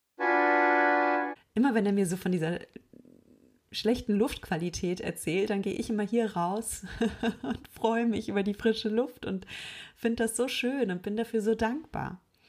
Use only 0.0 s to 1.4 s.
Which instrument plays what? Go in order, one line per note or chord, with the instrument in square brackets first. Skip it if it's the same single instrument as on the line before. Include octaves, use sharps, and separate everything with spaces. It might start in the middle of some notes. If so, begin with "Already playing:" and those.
[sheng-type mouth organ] D4 F4 F#4 B4 G#5 A5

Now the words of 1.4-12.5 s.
immer wenn er mir so von dieser schlechten Luftqualität erzählt, dann gehe ich immer hier raus und freue mich über die frische Luft und finde das so schön und bin dafür so dankbar.